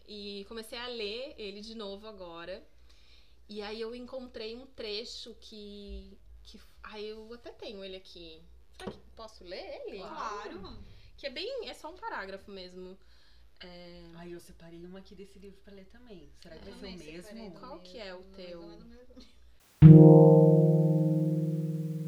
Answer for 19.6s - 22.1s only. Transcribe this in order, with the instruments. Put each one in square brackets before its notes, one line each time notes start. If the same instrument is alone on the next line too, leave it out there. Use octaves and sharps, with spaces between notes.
[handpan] D#3 F3